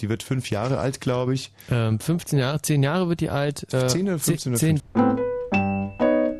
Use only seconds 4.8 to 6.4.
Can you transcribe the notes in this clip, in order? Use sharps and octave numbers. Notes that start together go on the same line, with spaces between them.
A2 B3 C4
B4
G2 G5 E7
B3 D#4 C#5